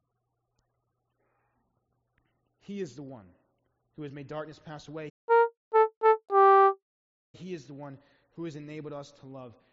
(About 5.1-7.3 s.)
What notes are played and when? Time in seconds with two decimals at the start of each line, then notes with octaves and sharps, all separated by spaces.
5.30 A#4
5.74 A4
6.03 A4
6.33 G4